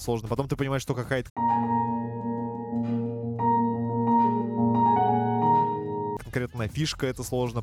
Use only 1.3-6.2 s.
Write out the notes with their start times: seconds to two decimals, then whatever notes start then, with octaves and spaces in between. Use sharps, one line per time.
1.37 A#2 A#5
1.49 A#3 G#5
1.63 A#5
1.70 A#2
1.87 A#2
2.03 A#3
2.21 A#3
2.38 A#3
2.54 A#3
2.72 A#2
2.88 A#3
3.06 A#3
3.22 A#2
3.39 A#3 A#5
3.56 A#3
3.73 A#2
3.89 A#3
4.07 A#2 A#5
4.24 G#3
4.41 G#3
4.57 A#2
4.75 A#2 A#5
4.86 G#5
4.91 G#3 F#5
5.07 A#2 G#5
5.25 G#3
5.42 D#3 A#5
5.58 D#3
5.75 G#2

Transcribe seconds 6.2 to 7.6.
конкретная фишка это сложно,